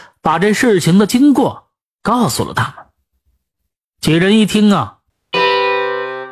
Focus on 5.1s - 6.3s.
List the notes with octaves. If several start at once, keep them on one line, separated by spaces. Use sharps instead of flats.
C3 C4 G4 B4